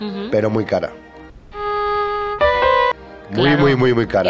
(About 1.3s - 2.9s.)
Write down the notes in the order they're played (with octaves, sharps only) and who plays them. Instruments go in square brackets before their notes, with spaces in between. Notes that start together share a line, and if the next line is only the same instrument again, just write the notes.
[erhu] G#4
[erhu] B4 [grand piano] D5
[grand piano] C5